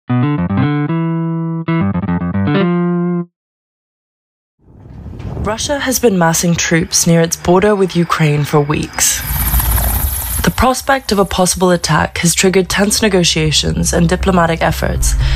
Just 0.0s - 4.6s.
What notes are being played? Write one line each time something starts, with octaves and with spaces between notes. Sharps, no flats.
B2
D3
F2
G2
C3
D3
E3
E3
G2
F2
G2
F2
F2
G2
D3
G3
F3